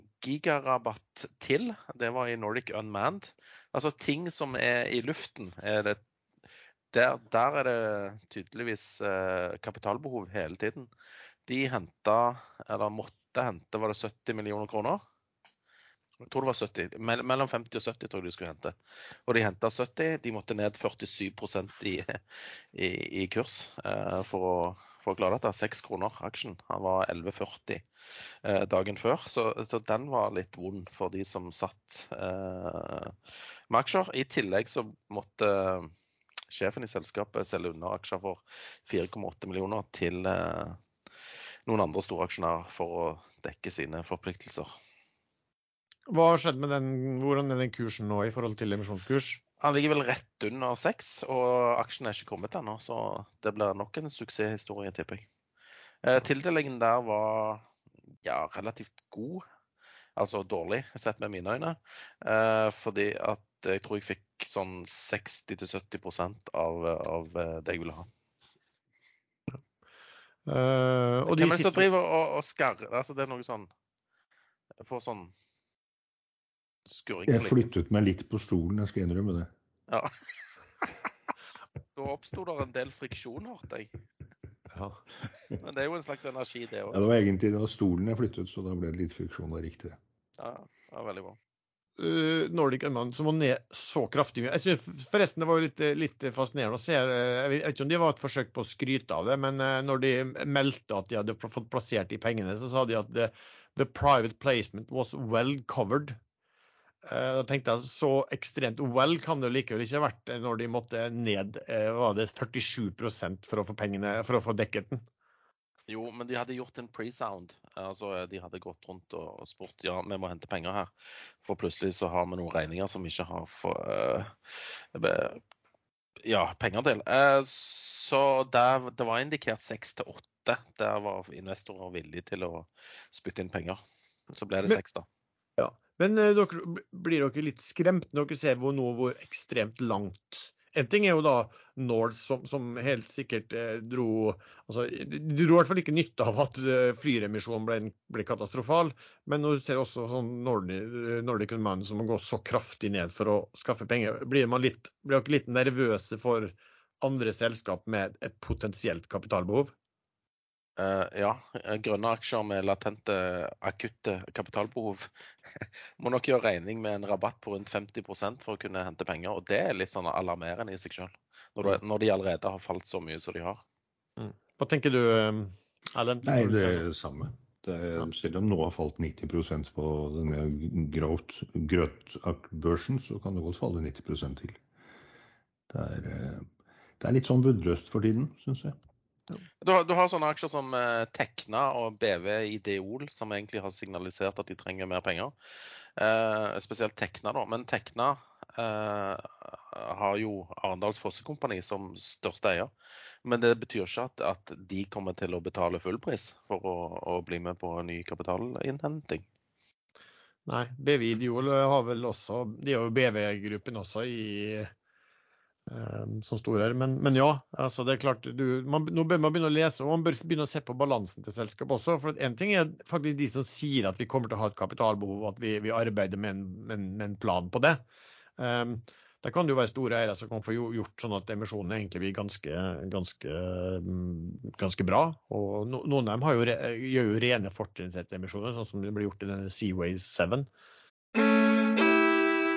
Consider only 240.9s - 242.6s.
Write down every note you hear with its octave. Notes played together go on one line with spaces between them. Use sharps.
A3 C#4
E4 G4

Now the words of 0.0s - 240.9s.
gigarabatt til. Det var i Nordic Unmanned. Altså ting som er i luften. Er det, der, der er det tydeligvis uh, kapitalbehov hele tiden. De henta, eller måtte hente, var det 70 millioner kroner? Jeg tror det var 70. Mellom 50 og 70 tror jeg de skulle hente. Og de henta 70. De måtte ned 47 i, i, i kurs eh, for, å, for å klare dette. 6 kroner aksjen. Han var 11,40 eh, dagen før. Så, så den var litt vond for de som satt eh, med aksjer. I tillegg så måtte sjefen i selskapet selge unna aksjer for 4,8 millioner til eh, noen andre store aksjonærer for å dekke sine forpliktelser. Hva har skjedd med den, hvordan er den kursen nå i forhold til emisjonskurs? Han ligger vel rett under seks, og aksjen er ikke kommet ennå, så det blir nok en suksesshistorie, tipper jeg. Eh, tildelingen der var ja, relativt god, altså dårlig sett med mine øyne, eh, fordi at jeg tror jeg fikk sånn 60-70% av, av det jeg ville ha. Uh, og Hvem er det som driver og, og skarrer? Altså, det er noe sånn får sånn skurring. Jeg flyttet meg litt på stolen, jeg skal innrømme det. Ja. Da oppsto det en del friksjon, hørte jeg. ja. Men det er jo en slags energi, det Ja, det var egentlig det var stolen jeg flyttet, så da ble det litt friksjon. Det riktig. Ja, ja, veldig bra. Uh, Nordic Unman som må ned så kraftig. Jeg synes Forresten, det var jo litt, litt fascinerende å se. eh, Jeg vet ikke om det var et forsøk på å skryte av det, men eh, når de meldte at de hadde fått plassert de pengene, så sa de at the, the private placement was well covered. Eh, Da tenkte jeg så ekstremt OL kan det likevel ikke ha vært eh, når de måtte ned eh, var det 47% for å få pengene, for å få dekket den. Jo, men de hadde gjort en pre-sound. Altså, de hadde gått rundt og og spurt ja, vi må hente penger her. For plutselig så har vi noen regninger som vi ikke har for, uh, ja, penger til. Uh, så der, det var indikert seks til åtte. Der var investorer villige til å spytte inn penger. Så ble det seks, da. Men eh, dere, blir dere litt skremt når dere ser hvor, nå hvor ekstremt langt? En ting er jo da North, som, som helt sikkert eh, dro altså, De dro i hvert fall ikke nytte av at eh, flyremisjonen ble, ble katastrofal, men når du ser også sånn Nordic, Nordic Unmanned som må gå så kraftig ned for å skaffe penger, blir, man litt, blir dere litt nervøse for andre selskap med et potensielt kapitalbehov? Eh, ja, grønne aksjer med latente, akutte kapitalbehov må nok gjøre regning med en rabatt på rundt 50% for å kunne hente penger. Og det er litt sånn alarmerende i seg sjøl, når, når de allerede har falt så mye som de har. Hva tenker du, eh, Erlend? Nei, det er det samme. Det er, selv om nå har falt 90% på denne grøtbørsen, så kan det godt falle 90 til. Det er, eh, det er litt sånn bunnløst for tiden, syns jeg. Du har, du har sånne aksjer som eh, Tekna og BV Ideol, som egentlig har signalisert at de trenger mer penger. Eh, spesielt Tekna, da. Men Tekna eh, har jo Arendals Fossekompani som største eier. Men det betyr ikke at, at de kommer til å betale fullpris for å, å bli med på ny kapitalinnhenting. Nei, BV Ideol har vel også De har jo BV-gruppen også i som står her. Men, men ja, altså det er klart du, man, nå bør man begynne å lese og man bør begynne å se på balansen til selskapet også. for En ting er faktisk de som sier at vi kommer til å ha et kapitalbehov, at vi, vi arbeider med en, med, med en plan på det. Um, det kan jo være store eiere som kan få gjort sånn at emisjonene egentlig blir ganske, ganske, mm, ganske bra. Og no, Noen av dem jo, gjør jo rene fortrinnsrettemisjoner, sånn som det blir gjort i denne Seaway 7.